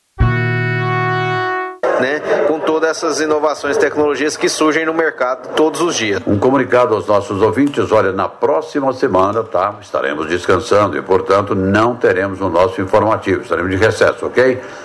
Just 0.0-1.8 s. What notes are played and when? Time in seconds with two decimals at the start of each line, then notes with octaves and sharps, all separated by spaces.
0.20 A#2 D#3 E4 F#4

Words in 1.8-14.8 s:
né, com todas essas inovações e tecnologias que surgem no mercado todos os dias. Um comunicado aos nossos ouvintes, olha, na próxima semana, tá, estaremos descansando e, portanto, não teremos o nosso informativo, estaremos de recesso, ok?